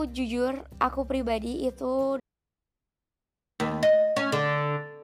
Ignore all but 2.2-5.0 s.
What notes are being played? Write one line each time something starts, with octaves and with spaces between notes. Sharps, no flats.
D#2
D#5
C#4
D3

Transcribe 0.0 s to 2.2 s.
jujur aku pribadi itu